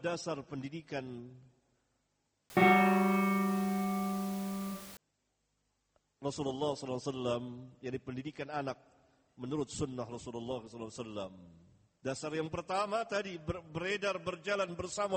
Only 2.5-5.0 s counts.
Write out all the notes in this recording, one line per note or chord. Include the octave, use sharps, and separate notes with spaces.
G3 F#4